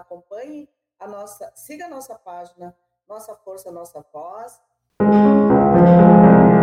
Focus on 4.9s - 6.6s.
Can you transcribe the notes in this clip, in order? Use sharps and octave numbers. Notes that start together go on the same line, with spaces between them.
G#3
C#4
C#2
F3
G#3
C2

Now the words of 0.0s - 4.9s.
Acompanhe a nossa, siga a nossa página, Nossa Força, Nossa Voz.